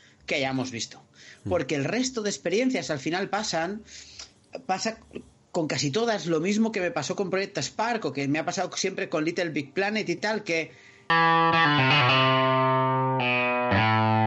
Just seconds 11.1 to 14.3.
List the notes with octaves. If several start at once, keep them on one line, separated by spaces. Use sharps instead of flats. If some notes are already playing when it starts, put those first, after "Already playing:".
Already playing: E3
E3
D3
C3
D3
B2
C3
B2
G2
A2